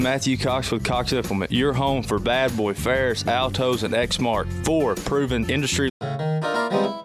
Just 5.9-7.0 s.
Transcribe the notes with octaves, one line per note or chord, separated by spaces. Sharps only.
A2 C#3
D#3
D4 D#4 F4 A4 A#4
A#3 E4 F4 D5 F5 A#5
F3 G3 G#3 B3 C4 D#4
E4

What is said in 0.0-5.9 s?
Matthew Cox with Cox Implement, your home for Bad Boy, Ferris, Altoz, and Exmark. four proven industry